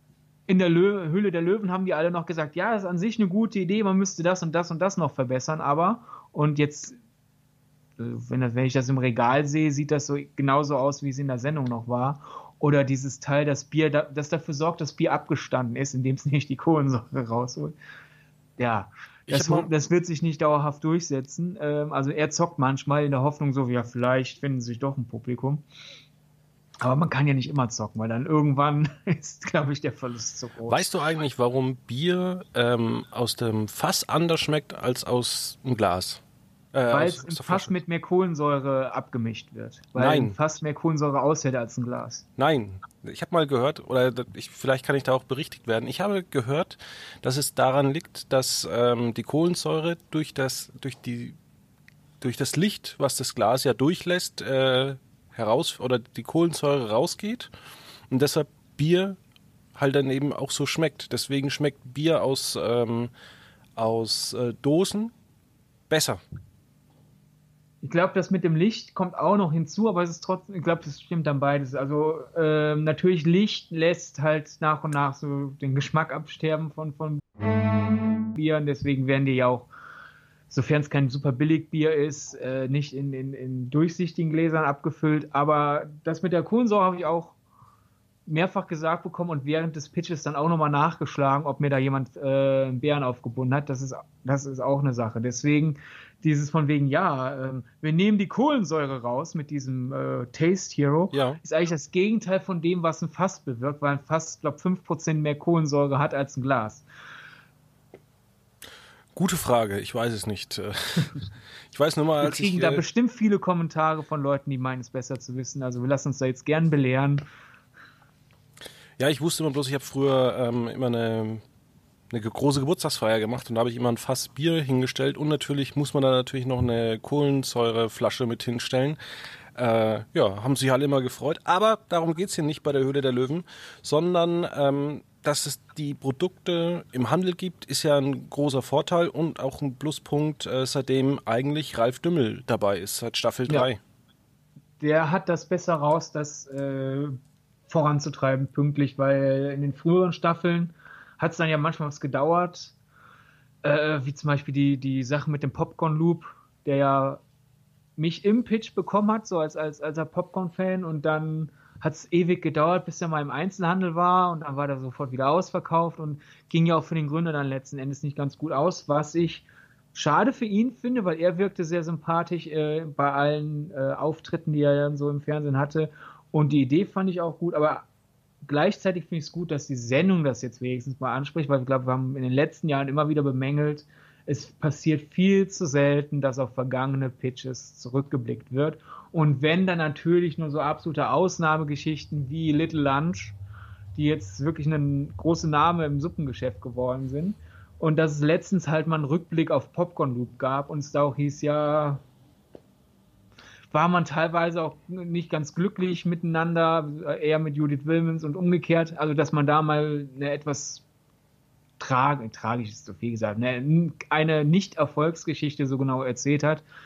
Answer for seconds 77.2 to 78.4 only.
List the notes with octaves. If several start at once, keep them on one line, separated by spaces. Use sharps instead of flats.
G#2 A3